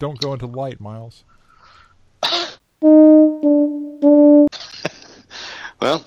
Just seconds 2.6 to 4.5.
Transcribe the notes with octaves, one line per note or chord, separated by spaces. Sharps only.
D#4
D4
D4